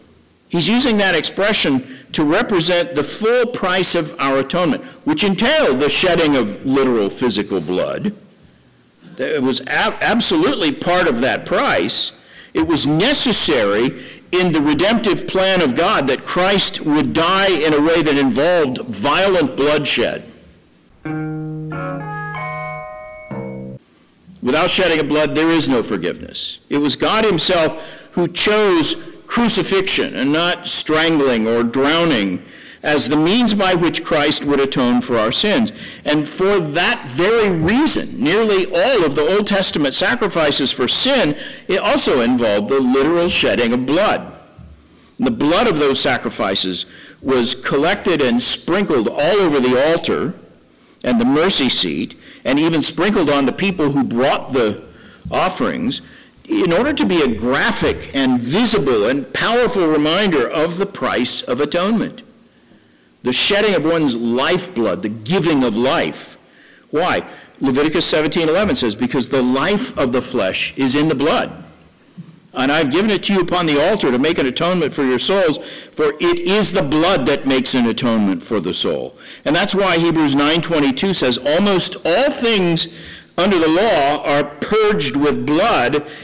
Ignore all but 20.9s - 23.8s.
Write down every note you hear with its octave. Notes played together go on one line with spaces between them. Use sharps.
D#3
F#3 C#4 F4
G#4
D#5 F#5 C6
C2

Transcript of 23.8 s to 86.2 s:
Without shedding of blood, there is no forgiveness. It was God Himself who chose crucifixion and not strangling or drowning as the means by which Christ would atone for our sins. And for that very reason, nearly all of the Old Testament sacrifices for sin, it also involved the literal shedding of blood. The blood of those sacrifices was collected and sprinkled all over the altar and the mercy seat and even sprinkled on the people who brought the offerings in order to be a graphic and visible and powerful reminder of the price of atonement. The shedding of one's lifeblood, the giving of life. Why? Leviticus 17:11 says because the life of the flesh is in the blood. And I've given it to you upon the altar to make an atonement for your souls, for it is the blood that makes an atonement for the soul. And that's why Hebrews 9:22 says almost all things under the law are purged with blood,